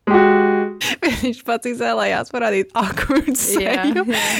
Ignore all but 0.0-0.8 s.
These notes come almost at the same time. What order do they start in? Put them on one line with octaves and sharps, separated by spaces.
G#3 G4 F#4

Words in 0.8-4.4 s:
bet viņš pats izvēlējās parādīt awkward seju, jā.